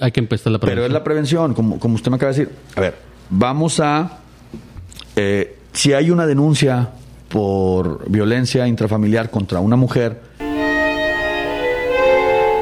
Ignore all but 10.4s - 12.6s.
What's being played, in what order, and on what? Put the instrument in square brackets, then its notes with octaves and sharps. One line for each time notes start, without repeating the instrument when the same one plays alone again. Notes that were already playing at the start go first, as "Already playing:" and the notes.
Already playing: [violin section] D4 F4 A4
D#5
D4 F4 G#4
B4
C#4 F#4 A4 C5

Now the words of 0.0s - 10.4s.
hay que empezar la pero es prevención. la prevención, como, como usted me acaba de decir. A ver, vamos a. eh, si hay una denuncia por violencia intrafamiliar contra una mujer,